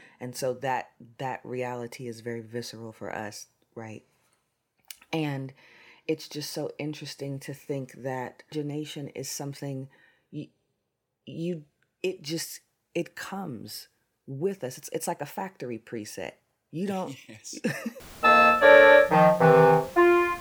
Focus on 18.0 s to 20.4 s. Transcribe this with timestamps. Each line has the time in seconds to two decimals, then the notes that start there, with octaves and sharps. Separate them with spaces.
18.23 F2 D#3 A#3 A5 E6
18.61 A3 D4 A4 A#4 C#5 D5
19.10 D#3 F3
19.40 C3 D#3 E3
19.97 F4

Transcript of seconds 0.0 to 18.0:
And so that that reality is very visceral for us, right? And it's just so interesting to think that imagination is something you, you it just it comes with us. It's it's like a factory preset. You don't Yes.